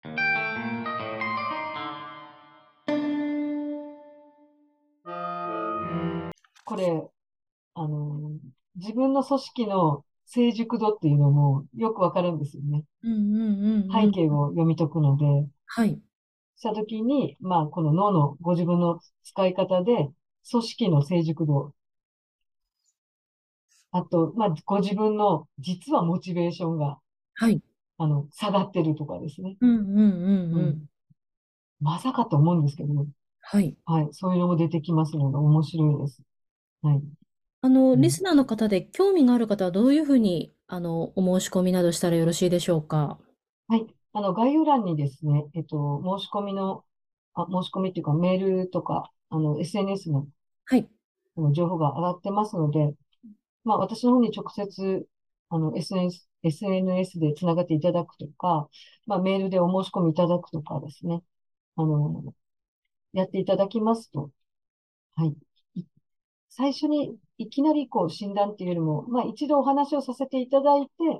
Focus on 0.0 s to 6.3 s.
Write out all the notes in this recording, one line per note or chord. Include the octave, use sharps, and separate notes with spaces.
D#2
G5
A3
A#2
D#5
A2
C6
D5
D#4
D3
D4
F3 D#5
A2
F2 E3 F3 G3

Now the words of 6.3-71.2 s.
これ、あの、自分の組織の成熟度っていうのもよくわかるんですよね。うんうんうんうん。背景を読み解くので、はい。したときに、まあ、この脳のご自分の使い方で、組織の成熟度、あと、まあ、ご自分の実はモチベーションが、はい。あの、下がってるとかですね。うんうんうんう。うんまさかと思うんですけど、はい。はい、そういうのも出てきますので、面白いです。はい。あの、うんリスナーの方で興味がある方はどういうふうに、あの、お申し込みなどしたらよろしいでしょうか？はい。あの、概要欄にですね、えっと、申し込みの、あ、申し込みっていうかメールとか、あの、SNS の はい。情報が上がってますので、まあ私の方に直接、あの、SNS、SNS でつながっていただくとか、まあメールでお申し込みいただくとかですね、あの、やっていただきますと、はい。い最初にいきなりこう診断っていうよりも、まあ一度お話をさせていただいて、